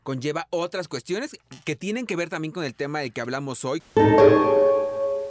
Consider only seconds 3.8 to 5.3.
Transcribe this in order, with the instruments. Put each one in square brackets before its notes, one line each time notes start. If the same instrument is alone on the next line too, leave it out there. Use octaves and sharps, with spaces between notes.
[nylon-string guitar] D#4 A4
[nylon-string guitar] G4 G#4 [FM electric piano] C#5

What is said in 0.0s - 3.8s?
Conlleva otras cuestiones que tienen que ver también con el tema del que hablamos hoy,